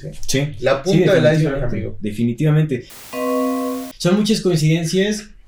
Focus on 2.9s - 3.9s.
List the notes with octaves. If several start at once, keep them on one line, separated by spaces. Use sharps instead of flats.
C4 B4 D#5 F5 C#6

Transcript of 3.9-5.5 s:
Son muchas coincidencias